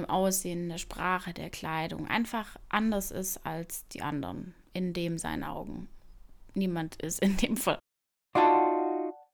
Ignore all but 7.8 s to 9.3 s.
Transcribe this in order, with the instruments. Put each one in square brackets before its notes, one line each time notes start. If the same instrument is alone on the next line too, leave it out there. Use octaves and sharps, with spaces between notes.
[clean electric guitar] D#4 F4 F#4 [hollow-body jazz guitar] D5 F#5 A5